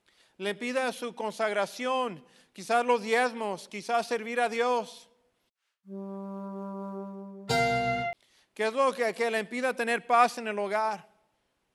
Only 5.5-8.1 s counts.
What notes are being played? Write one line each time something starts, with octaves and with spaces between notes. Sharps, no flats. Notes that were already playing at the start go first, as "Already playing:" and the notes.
G3
C2 B2 A#4 F5 G5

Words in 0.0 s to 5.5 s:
Le impide su consagración, quizás los diezmos, quizás servir a Dios.